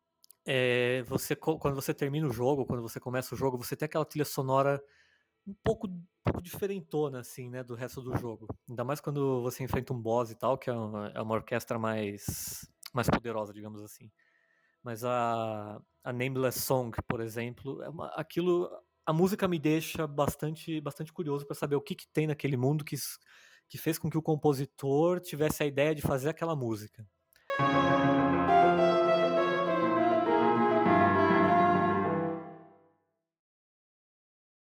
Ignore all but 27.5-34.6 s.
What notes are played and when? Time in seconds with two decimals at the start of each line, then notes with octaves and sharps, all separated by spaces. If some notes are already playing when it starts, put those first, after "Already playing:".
Already playing: C#5
27.59 C#3
27.73 F2
27.89 C#3
28.03 C#3
28.18 F2
28.33 F2
28.48 G4 F5
28.62 F3
28.78 F3 E5
28.92 F3
29.07 F3 E5
29.23 C4
29.37 F3 C#5
29.52 F3
29.67 E4 C5
29.82 A#2
29.96 E4 F4
30.11 E4
30.26 A#3 G#4
30.41 A#2
30.56 A#2 G#4
30.71 E4
30.86 G2 F4
31.01 G2
31.16 G3 E4
31.30 G2
31.45 G2 F4
31.60 G2
31.75 G2
31.90 G3
32.05 E3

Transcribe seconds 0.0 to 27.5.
é, você, quando você termina o jogo, quando você começa o jogo, você tem aquela trilha sonora um pouco, um pouco diferentona, assim, né, do resto do jogo. Ainda mais quando você enfrenta um boss e tal, que é uma, é uma orquestra mais, mais poderosa, digamos assim. Mas a, a Nameless Song, por exemplo, é uma, aquilo, a música me deixa bastante, bastante curioso para saber o que, que tem naquele mundo que, que fez com que o compositor tivesse a ideia de fazer aquela música.